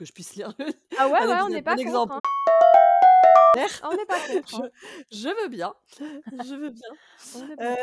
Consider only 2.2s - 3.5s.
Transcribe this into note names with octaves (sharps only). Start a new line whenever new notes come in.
C#6
E5
F5
G5
F#5
E5
D6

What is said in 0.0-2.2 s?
je puisse lire le Ah ouais, un ouais, on épisode n'est pas bon contre, hein.